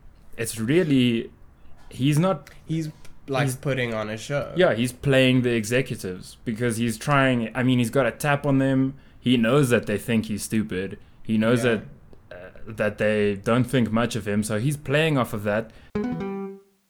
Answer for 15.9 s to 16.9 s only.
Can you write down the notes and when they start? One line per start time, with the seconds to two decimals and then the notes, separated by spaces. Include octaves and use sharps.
15.95 G#3
16.04 B3
16.12 E3
16.20 G3